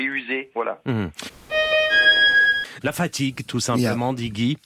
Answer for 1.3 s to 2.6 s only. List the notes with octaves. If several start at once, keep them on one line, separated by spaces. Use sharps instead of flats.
D#5
G#6